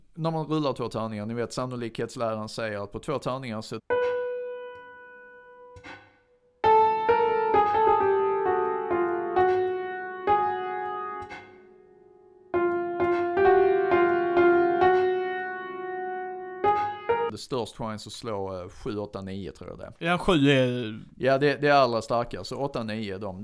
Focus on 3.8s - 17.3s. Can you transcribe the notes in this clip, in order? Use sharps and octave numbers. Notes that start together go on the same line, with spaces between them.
B4
A4
A#4
G#4
A4
G#4
G4
F#4
F4
F#4
G#4
F4
F4
G4
F#4
F4
F4
F#4
G#4
A#4